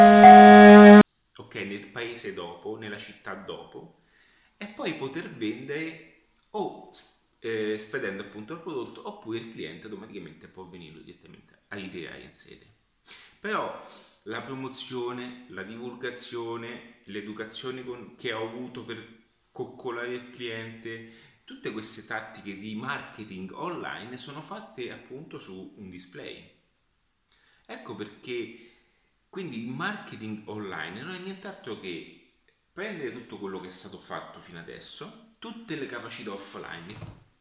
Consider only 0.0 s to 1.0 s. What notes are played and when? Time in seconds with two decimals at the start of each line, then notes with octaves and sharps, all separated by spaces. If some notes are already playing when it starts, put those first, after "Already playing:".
Already playing: G#3 F5
0.24 F#5